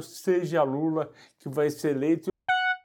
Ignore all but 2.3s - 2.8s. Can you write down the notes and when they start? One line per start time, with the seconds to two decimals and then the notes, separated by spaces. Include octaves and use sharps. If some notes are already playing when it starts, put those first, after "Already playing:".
2.48 F#5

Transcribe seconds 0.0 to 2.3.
seja Lula que vai ser eleito.